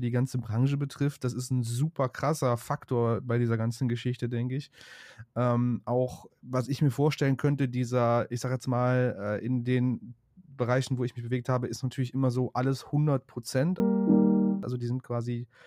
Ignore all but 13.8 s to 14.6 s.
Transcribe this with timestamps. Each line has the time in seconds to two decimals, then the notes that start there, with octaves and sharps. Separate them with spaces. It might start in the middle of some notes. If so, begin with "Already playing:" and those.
Already playing: G3 A#3
14.07 D#3 G3 A#3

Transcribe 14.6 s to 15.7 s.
Also die sind quasi